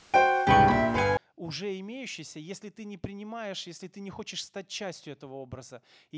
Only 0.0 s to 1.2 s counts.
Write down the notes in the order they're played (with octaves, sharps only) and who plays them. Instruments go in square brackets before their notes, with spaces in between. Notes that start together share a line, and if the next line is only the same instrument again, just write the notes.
[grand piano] F#4 C5 [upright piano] G5
[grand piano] C2 G#2 C#3 [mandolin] G4 B4 C#6
[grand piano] A#1 A#2 [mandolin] E5 B5
[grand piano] G1 B4 C#7 [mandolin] F5 G#5